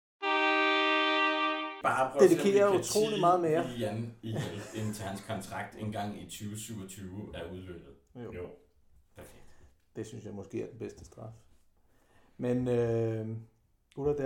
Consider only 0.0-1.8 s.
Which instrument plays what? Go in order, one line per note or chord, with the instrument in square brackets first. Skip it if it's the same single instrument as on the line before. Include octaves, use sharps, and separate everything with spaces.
[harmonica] D#4 G4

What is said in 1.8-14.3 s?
bare prøve dedikerer utrolig meget mere. William ihjel, indtil hans kontrakt engang i 2027 er udløbet? Jo. Jo. Det synes jeg måske er den bedste straf. Men øh, gutter, det